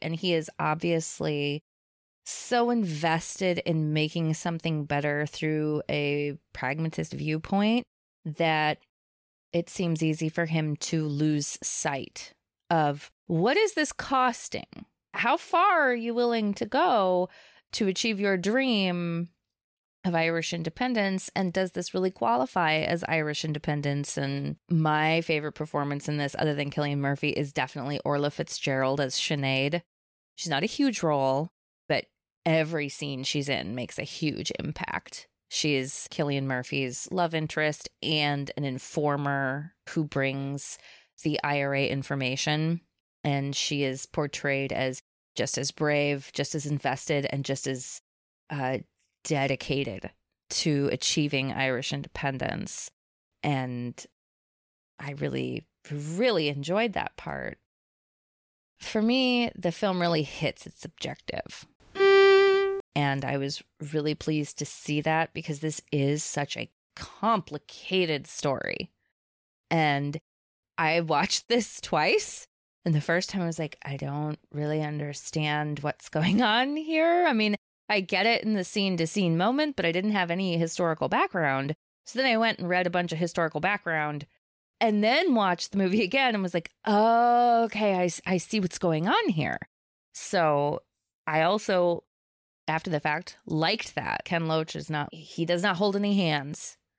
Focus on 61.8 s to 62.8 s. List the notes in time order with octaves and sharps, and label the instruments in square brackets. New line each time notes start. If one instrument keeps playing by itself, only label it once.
[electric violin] G4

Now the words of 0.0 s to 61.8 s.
And he is obviously so invested in making something better through a pragmatist viewpoint that it seems easy for him to lose sight of what is this costing? How far are you willing to go to achieve your dream of Irish independence? And does this really qualify as Irish independence? And my favorite performance in this, other than Cillian Murphy, is definitely Orla Fitzgerald as Sinead. She's not a huge role, but every scene she's in makes a huge impact. She is Cillian Murphy's love interest and an informer who brings the IRA information. And she is portrayed as just as brave, just as invested, and just as uh, dedicated to achieving Irish independence. And I really, really enjoyed that part. For me, the film really hits its objective.